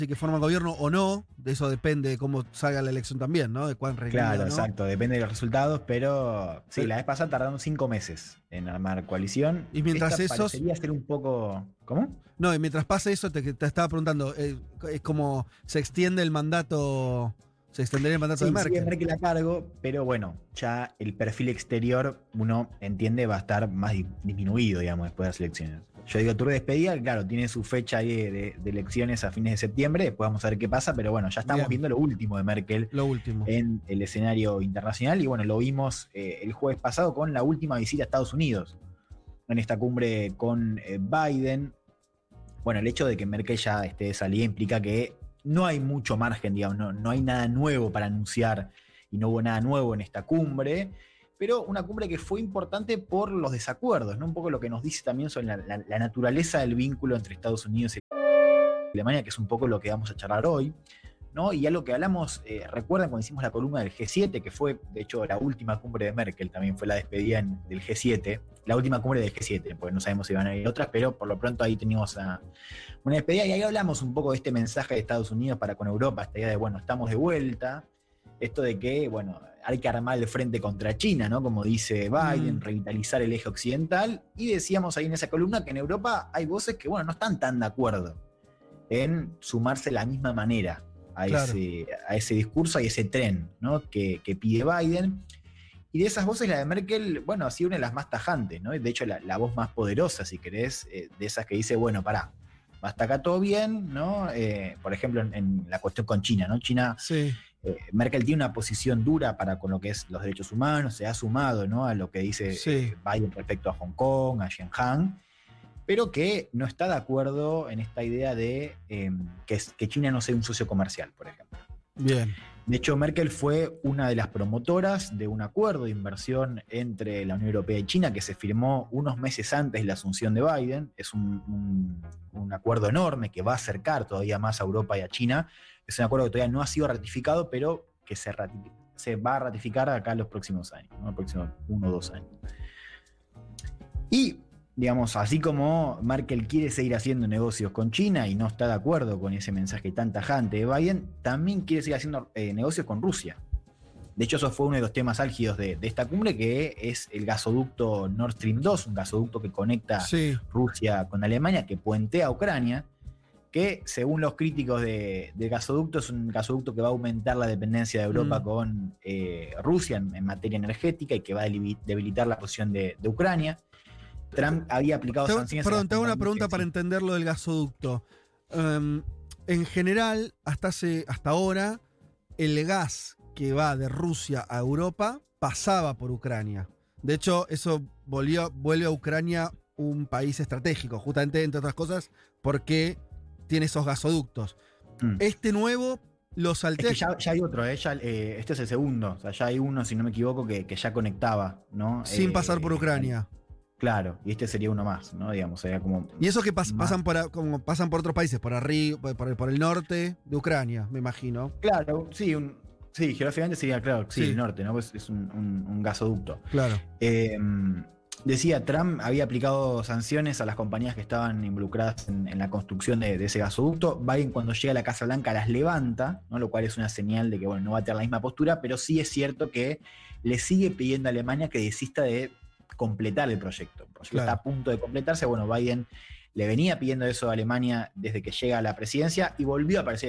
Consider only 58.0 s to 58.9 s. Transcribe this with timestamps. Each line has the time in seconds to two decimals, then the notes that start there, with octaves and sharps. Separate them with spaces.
58.12 C#4 C#5 D5